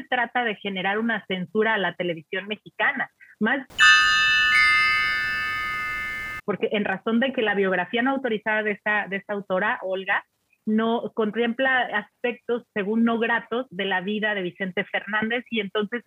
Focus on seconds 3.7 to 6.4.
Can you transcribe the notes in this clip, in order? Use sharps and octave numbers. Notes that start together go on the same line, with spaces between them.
D#6 F#6 G6 A6 E7 F#7
C7 C#7